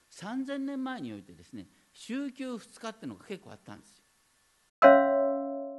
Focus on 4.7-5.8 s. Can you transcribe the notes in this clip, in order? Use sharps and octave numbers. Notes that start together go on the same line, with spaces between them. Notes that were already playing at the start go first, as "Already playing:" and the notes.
C#4 C#5 E5 F5 C6 E6